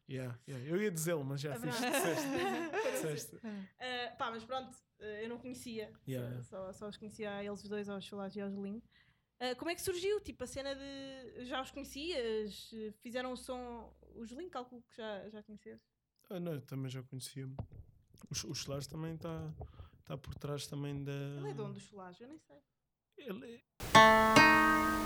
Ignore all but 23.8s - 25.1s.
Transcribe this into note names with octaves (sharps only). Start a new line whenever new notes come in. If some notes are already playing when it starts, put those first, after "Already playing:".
A3
D#4